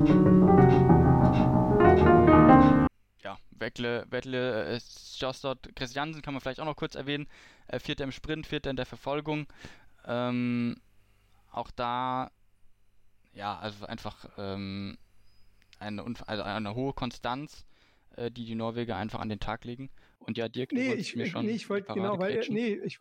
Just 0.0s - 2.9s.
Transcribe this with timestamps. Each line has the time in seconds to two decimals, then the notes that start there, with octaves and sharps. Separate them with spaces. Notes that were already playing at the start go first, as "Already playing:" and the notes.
Already playing: D3 D#3
0.10 F#3
0.26 F#3
0.42 F2
0.48 G4
0.58 C3 F#4
0.73 C3
0.89 E2
1.06 C3
1.21 B1
1.37 B1
1.53 B1
1.69 G#3
1.80 F4
1.84 E1 F#4
2.01 D#2
2.06 F4
2.17 E1
2.27 D#4
2.33 D#2
2.48 D3 C4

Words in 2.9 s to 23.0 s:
ja, Weckle, Weckle ist just dort. Christiansen kann man vielleicht auch noch kurz erwähnen. Äh, Vierter im Sprint, Vierter in der Verfolgung. Ähm, auch da, ja, also einfach ähm, eine, also eine hohe Konstanz, äh, die die Norweger einfach an den Tag legen. Und ja, Dirk, nee, ich, mir schon nee, ich wollte genau, weil er, nee, ich